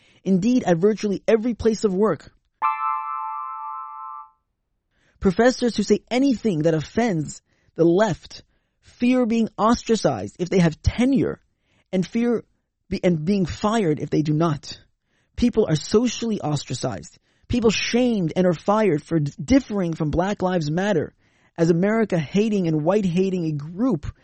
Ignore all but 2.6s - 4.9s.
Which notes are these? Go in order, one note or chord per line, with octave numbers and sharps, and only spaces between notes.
A5 C6 D6 E6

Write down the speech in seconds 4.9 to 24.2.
Professors who say anything that offends the left fear being ostracized if they have tenure and fear be, and being fired if they do not. People are socially ostracized. People shamed and are fired for differing from Black Lives Matter as America hating and white hating a group